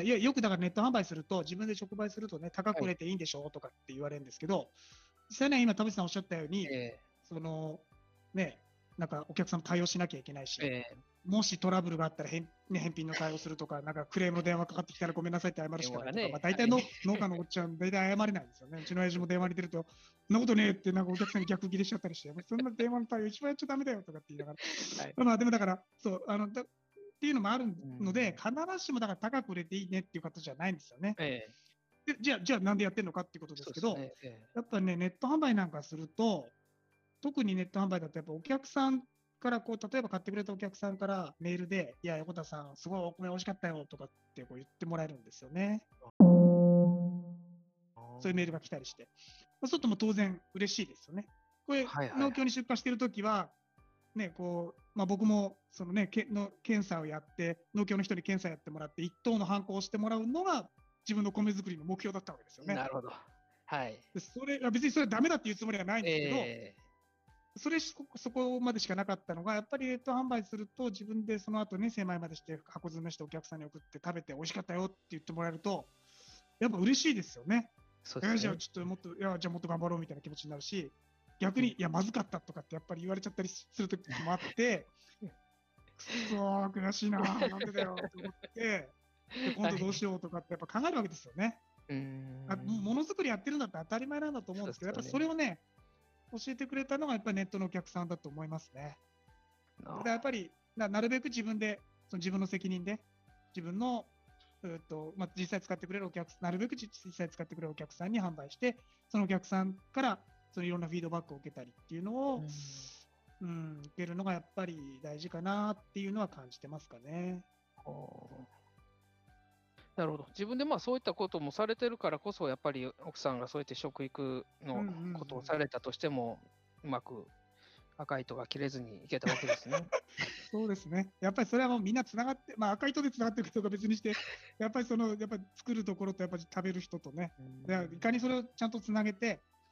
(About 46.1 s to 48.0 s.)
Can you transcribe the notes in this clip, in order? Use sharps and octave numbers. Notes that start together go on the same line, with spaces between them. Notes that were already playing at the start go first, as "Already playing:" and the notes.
F3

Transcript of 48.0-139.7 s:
そういうメールが来たりして。そうするとも当然嬉しいですよね。これ、はいはい、農協に出荷してるときは、ね、こう、まあ、僕もその、ね、けの検査をやって、農協の人に検査やってもらって、一等のハンコをしてもらうのが、自分の米作りの目標だったわけですよね。なるほど。はい。それ別にそれはダメだっていうつもりはないんですけど、えー、それそこまでしかなかったのが、やっぱりネット販売すると、自分でその後ね、精米までして箱詰めしてお客さんに送って食べて美味しかったよって言ってもらえると、やっぱ嬉しいですよね。そうですねじゃあちょっともっと、いや、じゃあもっと頑張ろうみたいな気持ちになるし、逆に、いや、まずかったとかってやっぱり言われちゃったりする時もあって、くそー、悔しいな、なんでだよと思って、今度どうしようとかってやっぱ考えるわけですよね。あものづくりやってるんだって当たり前なんだと思うんですけど、ね、やっぱそれをね、教えてくれたのがやっぱりネットのお客さんだと思いますね。やっぱりなるべく自分で、その自分の責任で、自分のうとまあ、実際使ってくれるお客さん、なるべく実際使ってくれるお客さんに販売して、そのお客さんからそのいろんなフィードバックを受けたりっていうのを、うん、受けるのがやっぱり大事かなっていうのは感じてますかね。なるほど。自分でまあそういったこともされてるからこそ、やっぱり奥さんがそうやって食育のことをされたとしても、うまく赤い糸が切れずにいけたわけですね。そうですね。やっぱりそれはもうみんなつながって、まあ赤い糸でつながってるかどうか別にして、やっぱりその、やっぱり作るところとやっぱり食べる人とね、でいかにそれをちゃんとつなげて